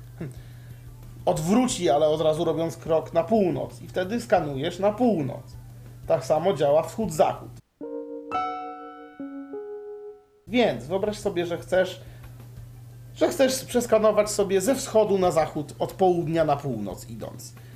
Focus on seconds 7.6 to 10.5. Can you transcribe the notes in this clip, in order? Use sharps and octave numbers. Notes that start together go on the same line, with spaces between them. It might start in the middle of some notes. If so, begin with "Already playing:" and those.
D4 A#4 C5
F#5 E6
C#4
G#4